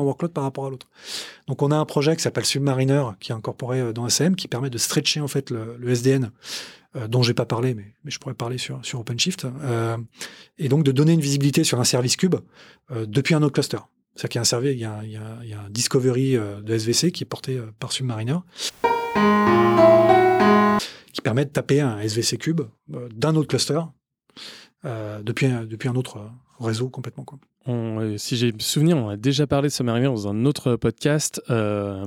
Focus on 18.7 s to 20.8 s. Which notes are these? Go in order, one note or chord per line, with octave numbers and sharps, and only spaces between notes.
A#4
G#3
A#2
E4
F#4
G#3